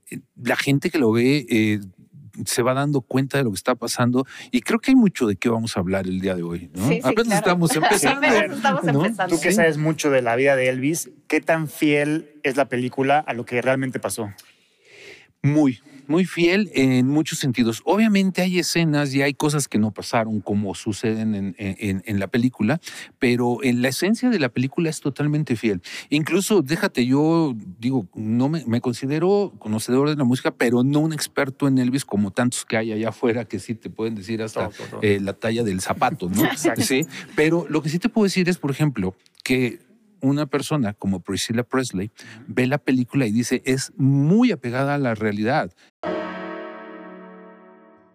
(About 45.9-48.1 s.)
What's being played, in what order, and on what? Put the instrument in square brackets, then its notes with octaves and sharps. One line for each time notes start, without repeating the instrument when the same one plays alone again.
[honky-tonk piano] F#3 A3 D#4 E4